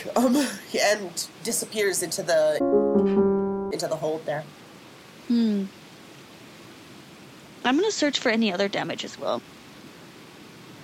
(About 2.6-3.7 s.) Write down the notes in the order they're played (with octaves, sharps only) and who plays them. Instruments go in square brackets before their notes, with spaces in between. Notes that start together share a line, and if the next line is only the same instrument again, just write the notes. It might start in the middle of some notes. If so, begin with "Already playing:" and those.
Already playing: [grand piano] C#4 F4
G#3
G3
G3